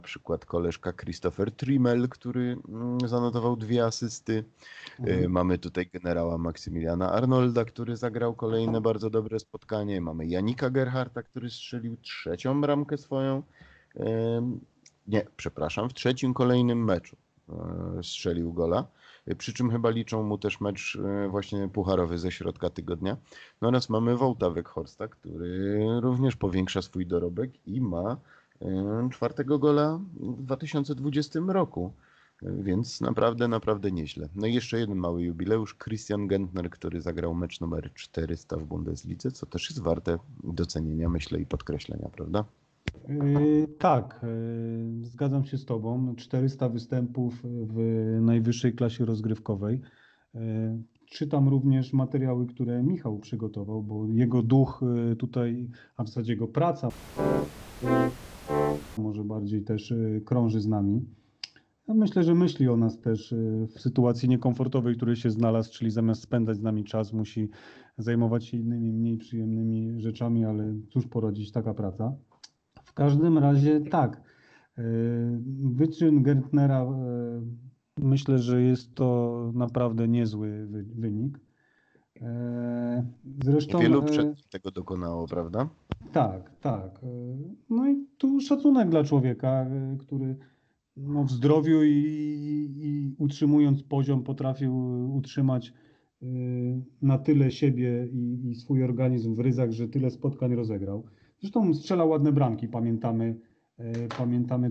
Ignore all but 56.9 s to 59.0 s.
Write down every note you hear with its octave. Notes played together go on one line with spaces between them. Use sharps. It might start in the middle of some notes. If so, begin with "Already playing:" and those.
D2 C3 E3 G3
B2 A3 C4 E4
D2 D3 A3 C4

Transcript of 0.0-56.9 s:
przykład koleżka Christopher Trimmel, który mm, zanotował dwie asysty. Mhm. Mamy tutaj generała Maksymiliana Arnolda, który zagrał kolejne bardzo dobre spotkanie. Mamy Janika Gerharta, który strzelił trzecią bramkę swoją. Nie, przepraszam, w trzecim kolejnym meczu e, strzelił gola. Przy czym chyba liczą mu też mecz e, właśnie pucharowy ze środka tygodnia. No oraz mamy Wołta Weghorsta, który również powiększa swój dorobek i ma e, czwartego gola w 2020 roku. Więc naprawdę, naprawdę nieźle. No i jeszcze jeden mały jubileusz. Christian Gentner, który zagrał mecz numer 400 w Bundeslidze, co też jest warte docenienia, myślę, i podkreślenia, prawda? Yy, tak, yy, zgadzam się z Tobą. 400 występów w najwyższej klasie rozgrywkowej. Yy, czytam również materiały, które Michał przygotował, bo jego duch tutaj, a w zasadzie jego praca